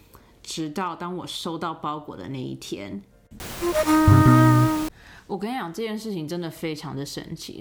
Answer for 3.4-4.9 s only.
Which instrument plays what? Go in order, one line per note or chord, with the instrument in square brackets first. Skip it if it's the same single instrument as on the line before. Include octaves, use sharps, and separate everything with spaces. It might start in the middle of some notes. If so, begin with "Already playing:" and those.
[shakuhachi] F4
D#5
D#4
[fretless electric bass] G2 C3
B2 B3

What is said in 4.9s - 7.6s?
我跟你讲，这件事情真的非常的神奇。